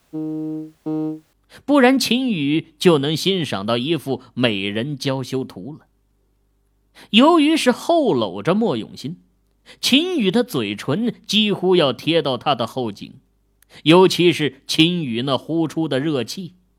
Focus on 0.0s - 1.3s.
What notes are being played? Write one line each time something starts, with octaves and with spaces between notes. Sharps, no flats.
D#3
D#3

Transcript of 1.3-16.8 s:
不然秦羽就能欣赏到一幅美人娇羞图了。由于是后搂着莫永新，秦宇的嘴唇几乎要贴到他的后颈，尤其是秦宇那呼出的热气。